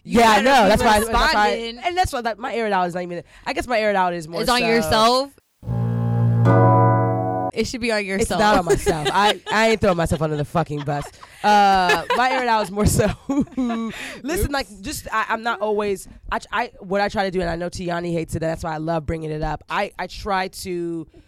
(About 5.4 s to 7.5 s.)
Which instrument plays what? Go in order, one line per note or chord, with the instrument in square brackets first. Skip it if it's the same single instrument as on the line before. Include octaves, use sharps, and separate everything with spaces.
[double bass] A#1 A#2
[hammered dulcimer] F#2 E4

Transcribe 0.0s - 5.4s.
You yeah, no, that's why, that's why, and that's why that, my air out is not even. I guess my air out is more. It's on yourself.